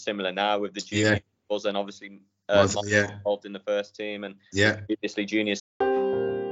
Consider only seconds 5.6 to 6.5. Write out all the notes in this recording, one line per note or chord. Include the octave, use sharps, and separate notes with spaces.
C4 G4
G3
A#2
A#2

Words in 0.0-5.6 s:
similar now with the juniors yeah. and obviously uh, yeah. involved in the first team and yeah, previously juniors.